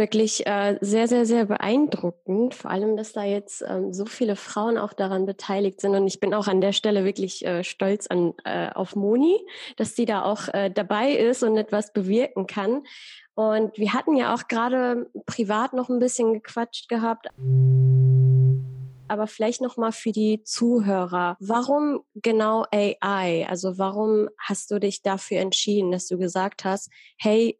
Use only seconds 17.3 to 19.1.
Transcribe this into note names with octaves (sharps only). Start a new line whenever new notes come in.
C3